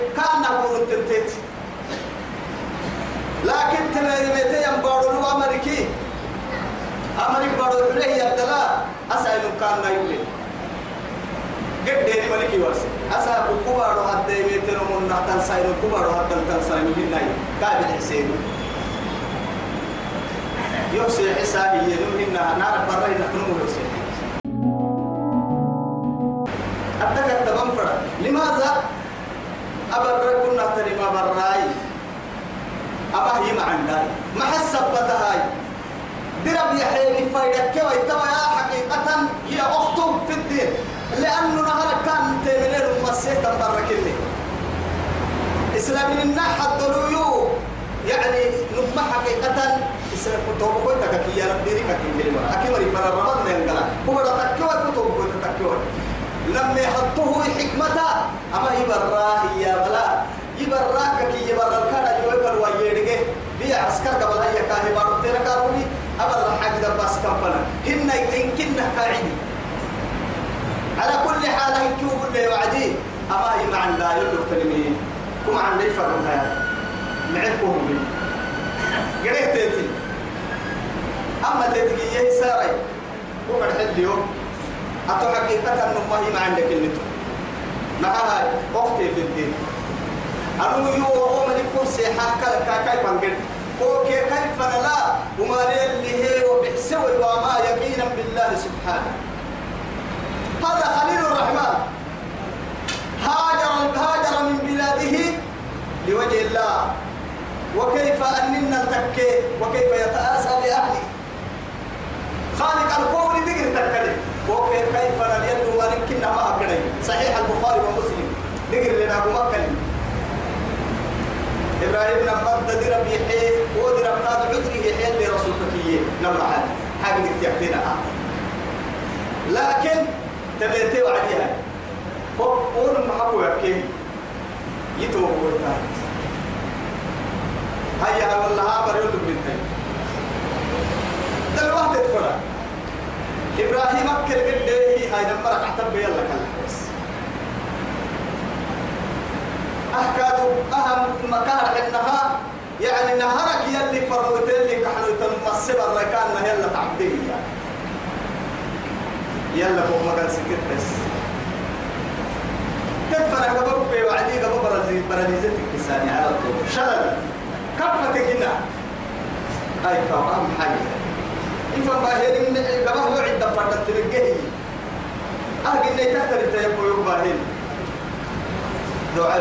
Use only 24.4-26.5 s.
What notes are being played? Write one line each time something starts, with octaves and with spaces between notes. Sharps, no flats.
B2 A3 C#4
B3
C#4
E4
D4
B3
D3 A3 C#4
B3
B3